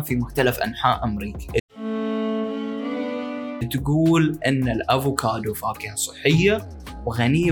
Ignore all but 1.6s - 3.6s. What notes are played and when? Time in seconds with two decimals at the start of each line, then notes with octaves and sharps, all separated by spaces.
1.74 A3 C#4
2.46 A3 C#4
2.82 B3 D4